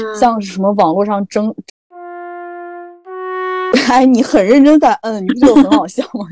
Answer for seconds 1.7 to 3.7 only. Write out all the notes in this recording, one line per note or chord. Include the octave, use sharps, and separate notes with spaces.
F4
F#4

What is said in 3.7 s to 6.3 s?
哎，你很认真在摁，你不觉得很好笑吗？